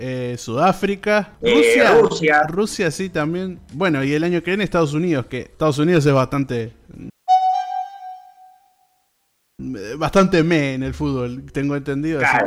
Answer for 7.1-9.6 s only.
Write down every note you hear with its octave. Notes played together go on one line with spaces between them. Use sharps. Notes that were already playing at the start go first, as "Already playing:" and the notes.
F#5
G5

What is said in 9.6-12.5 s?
bastante me en el fútbol, tengo entendido. Claro.